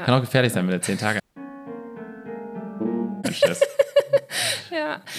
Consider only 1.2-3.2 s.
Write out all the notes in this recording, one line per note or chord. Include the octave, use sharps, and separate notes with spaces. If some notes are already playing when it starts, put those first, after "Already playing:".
B3 C#4
A#3 C4
A3 B3
G#3 A#3
G3 A3
A2
A#2 G#3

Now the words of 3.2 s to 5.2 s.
einstellst. ja.